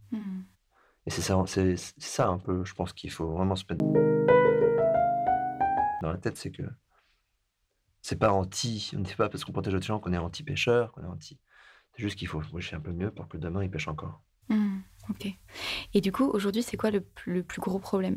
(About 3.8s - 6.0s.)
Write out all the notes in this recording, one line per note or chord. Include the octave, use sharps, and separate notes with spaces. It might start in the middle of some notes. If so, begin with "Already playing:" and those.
Already playing: C3 D#3 G#3
A#4
B4
A#4
A#4
E5
F5
F#5
G5
G#5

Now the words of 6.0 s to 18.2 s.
dans la tête, c'est que c'est pas anti, on n'est pas parce qu'on protège l'océan gens qu'on est anti-pêcheur, qu'on est anti. C'est juste qu'il faut pêcher un peu mieux pour que demain ils pêchent encore. Mhm. Ok. Et du coup, aujourd'hui, c'est quoi le, plus- le plus gros problème?